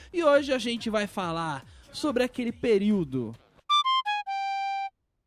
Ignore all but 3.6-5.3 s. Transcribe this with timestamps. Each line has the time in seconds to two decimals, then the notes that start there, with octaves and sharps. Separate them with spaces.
3.70 D6
3.85 C6
4.06 G#5
4.27 G5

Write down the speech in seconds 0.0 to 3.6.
E hoje a gente vai falar sobre aquele período